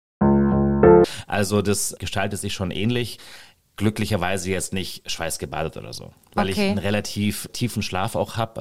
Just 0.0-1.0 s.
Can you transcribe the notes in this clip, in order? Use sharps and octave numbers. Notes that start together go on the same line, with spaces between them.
C#2
C#2
F3 A4